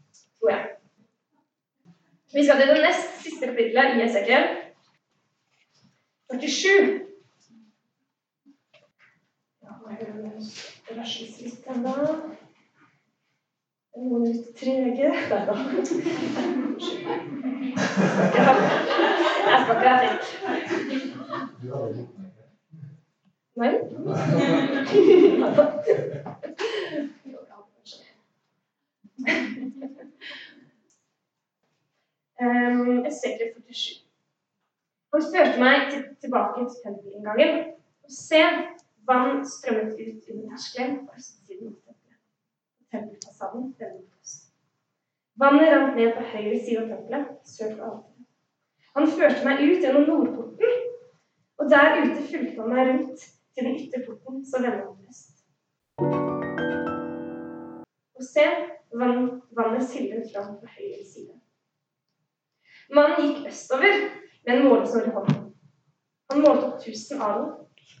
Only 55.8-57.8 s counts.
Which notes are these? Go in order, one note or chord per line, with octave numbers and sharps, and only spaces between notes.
D3 F#3 B3 D4 A#5
C#6
D6
A#6
E3 B3 D4 G6
F#6
E6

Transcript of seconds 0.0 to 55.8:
tror jeg. Vi skal til det nest siste kapittelet i Esekiel. 47. Ja, det rushes litt ennå. Noen litt trege Der, da. Jeg skal ikke være frekk. Nei? um, Esekiel 47. Han førte meg til, tilbake til tempelinngangen. Og se, vann strømmet ut under terskelen på østsiden av tempelet. Tempelfasaden på øst. Vannet rant ned på høyre side av tempelet, sør for alteret. Han førte meg ut gjennom nordporten, og der ute fulgte han meg rundt til den ytre porten som vender mot øst.